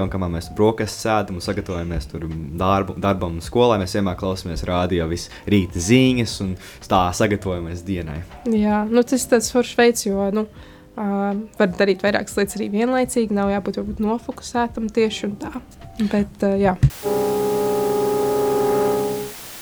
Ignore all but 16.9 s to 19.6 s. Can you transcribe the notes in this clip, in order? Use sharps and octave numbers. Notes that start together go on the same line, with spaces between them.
C#2 G2 C3 G3 G#4